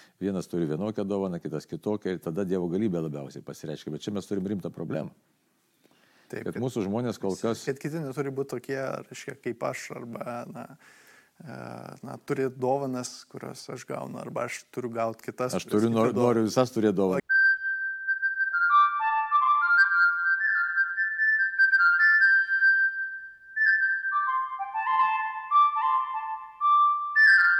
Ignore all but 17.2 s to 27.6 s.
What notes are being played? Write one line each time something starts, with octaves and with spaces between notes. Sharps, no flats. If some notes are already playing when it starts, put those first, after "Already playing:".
G6
G6
G6
G6
F6
D6
A5
D6
C6
D6
F6
G6
F6
G6
A6
G6
F6
G6
A6
A6
G6
G6
G6
F6
A6
G6
A6
G6
G6
D6
C6
G5
A5
C6
A5
D6
A5
C6
A5
D6
A6
G6
F6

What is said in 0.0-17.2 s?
vienas turi vienokią dovaną, kitas kitokią ir tada Dievo galybė labiausiai pasireiškia. Bet čia mes turim rimtą problemą. Taip, kad, kad mūsų žmonės kol kas. Kad kiti neturi būti tokie, reiškia, kaip aš, arba, na, na, turi dovanas, kurias aš gaunu, arba aš turiu gauti kitas. Aš turiu, nor, noriu visas turėti dovanas.